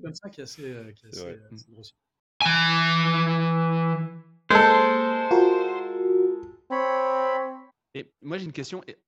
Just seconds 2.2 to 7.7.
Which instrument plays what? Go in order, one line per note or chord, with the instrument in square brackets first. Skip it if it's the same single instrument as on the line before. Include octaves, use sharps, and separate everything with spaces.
[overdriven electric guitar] E3 G#5
[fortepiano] G#3 A4 [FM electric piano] A#3 [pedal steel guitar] C5
[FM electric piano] F4 F#4 A#4
[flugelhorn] C4 [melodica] C#5 B5